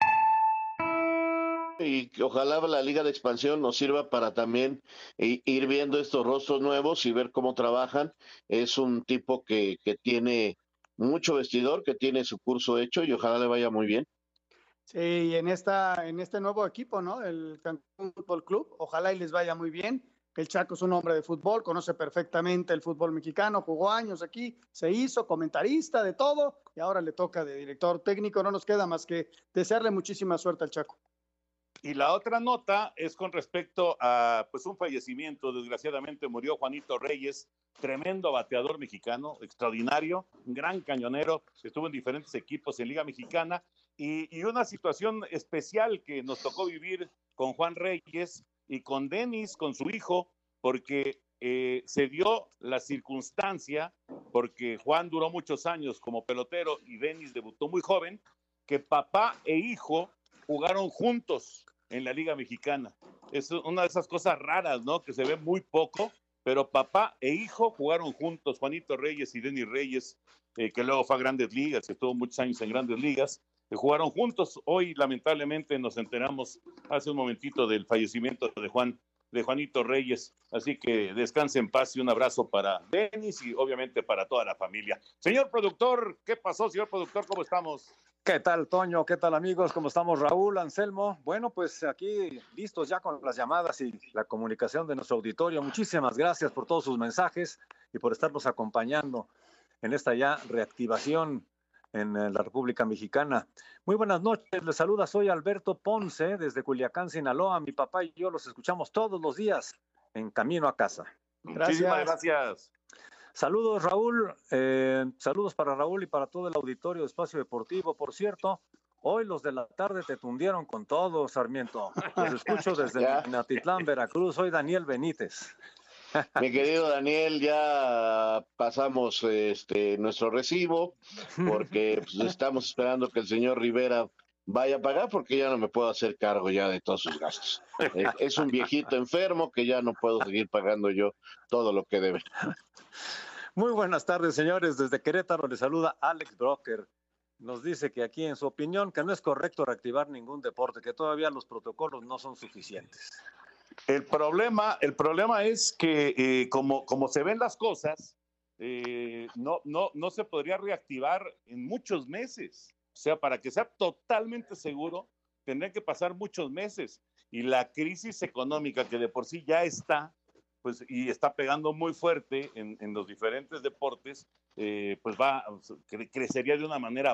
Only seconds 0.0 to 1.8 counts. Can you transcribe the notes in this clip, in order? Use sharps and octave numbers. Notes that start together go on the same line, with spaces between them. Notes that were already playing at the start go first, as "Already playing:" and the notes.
A5
E4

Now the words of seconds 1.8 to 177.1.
y que ojalá la Liga de Expansión nos sirva para también i- ir viendo estos rostros nuevos y ver cómo trabajan. Es un tipo que, que tiene mucho vestidor, que tiene su curso hecho y ojalá le vaya muy bien. Sí, en, esta, en este nuevo equipo, ¿no? El Cancún Fútbol Club, ojalá y les vaya muy bien. El Chaco es un hombre de fútbol, conoce perfectamente el fútbol mexicano, jugó años aquí, se hizo comentarista de todo y ahora le toca de director técnico. No nos queda más que desearle muchísima suerte al Chaco. Y la otra nota es con respecto a pues un fallecimiento. Desgraciadamente murió Juanito Reyes, tremendo bateador mexicano, extraordinario, gran cañonero, estuvo en diferentes equipos en Liga Mexicana y, y una situación especial que nos tocó vivir con Juan Reyes y con Denis, con su hijo, porque eh, se dio la circunstancia, porque Juan duró muchos años como pelotero y Denis debutó muy joven, que papá e hijo jugaron juntos en la Liga Mexicana. Es una de esas cosas raras, ¿no? Que se ve muy poco, pero papá e hijo jugaron juntos, Juanito Reyes y Denis Reyes, eh, que luego fue a Grandes Ligas, que estuvo muchos años en Grandes Ligas, jugaron juntos. Hoy, lamentablemente, nos enteramos hace un momentito del fallecimiento de Juan, de Juanito Reyes. Así que descanse en paz y un abrazo para Denis y obviamente para toda la familia. Señor productor, ¿qué pasó, señor productor? ¿Cómo estamos? ¿Qué tal, Toño? ¿Qué tal, amigos? ¿Cómo estamos, Raúl, Anselmo? Bueno, pues aquí listos ya con las llamadas y la comunicación de nuestro auditorio. Muchísimas gracias por todos sus mensajes y por estarnos acompañando en esta ya reactivación en eh, la República Mexicana. Muy buenas noches, les saluda, soy Alberto Ponce desde Culiacán, Sinaloa. Mi papá y yo los escuchamos todos los días en camino a casa. Muchísimas gracias. Saludos, Raúl. Eh, saludos para Raúl y para todo el auditorio de Espacio Deportivo. Por cierto, hoy los de la tarde te tundieron con todo, Sarmiento. Los escucho desde Natitlán, Veracruz. Soy Daniel Benítez. Mi querido Daniel, ya pasamos este nuestro recibo porque pues, estamos esperando que el señor Rivera vaya a pagar porque ya no me puedo hacer cargo ya de todos sus gastos. Eh, es un viejito enfermo que ya no puedo seguir pagando yo todo lo que debe. Muy buenas tardes, señores. Desde Querétaro le saluda Alex Broker. Nos dice que aquí, en su opinión, que no es correcto reactivar ningún deporte, que todavía los protocolos no son suficientes. El problema, el problema es que eh, como, como se ven las cosas, eh, no, no, no se podría reactivar en muchos meses. O sea, para que sea totalmente seguro, tendrían que pasar muchos meses. Y la crisis económica que de por sí ya está, pues, y está pegando muy fuerte en, en los diferentes deportes, eh, pues va, cre- crecería de una manera